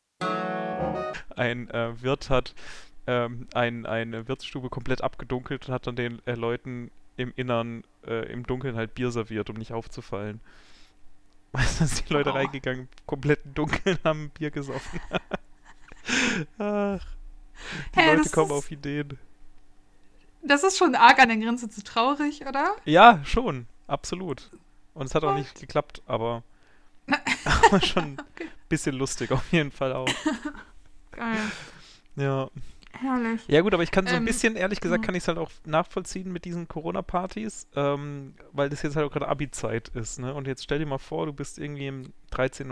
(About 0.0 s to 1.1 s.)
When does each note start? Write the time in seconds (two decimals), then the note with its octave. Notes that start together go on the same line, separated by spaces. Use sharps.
0.21 E3 F#3 A3
0.78 D2 D#3 F3
0.94 F#4 D#5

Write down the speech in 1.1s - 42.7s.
ein äh, Wirt hat ähm, ein, eine Wirtsstube komplett abgedunkelt und hat dann den äh, Leuten im Innern, äh, im Dunkeln halt Bier serviert, um nicht aufzufallen. Weißt du, sind die Leute Oh. reingegangen, komplett im Dunkeln, haben Bier gesoffen. Ach, die Hä, Leute kommen auf Ideen. Das ist schon arg an der Grenze zu traurig, oder? Ja, schon, absolut. Und es hat auch nicht geklappt, aber, aber schon ein Okay. bisschen lustig auf jeden Fall auch. Geil. Ja. Herrlich. Ja gut, aber ich kann so ein Ähm, bisschen, ehrlich gesagt, kann ich es halt auch nachvollziehen mit diesen Corona-Partys, ähm, weil das jetzt halt auch gerade Abi-Zeit ist, ne? Und jetzt stell dir mal vor, du bist irgendwie im 13.